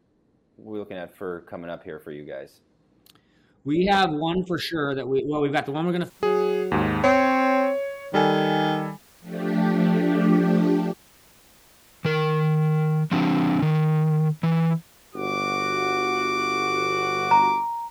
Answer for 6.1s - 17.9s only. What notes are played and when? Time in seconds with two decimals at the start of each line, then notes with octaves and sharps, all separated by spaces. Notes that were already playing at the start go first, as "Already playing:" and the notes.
6.23 F#3 G#4
6.72 D#2 G#2
7.04 C4 C#5
8.14 D#3 G3 A4 G#5
9.20 F3 A3 D4 G4
12.05 D#3 A#4
13.12 F3 C4 D4
13.62 D#3
14.43 E3
15.15 G1 F#4 D6
17.31 A#5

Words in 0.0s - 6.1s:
We're looking at for coming up here for you guys. We have one for sure that we well we've got the one we're going to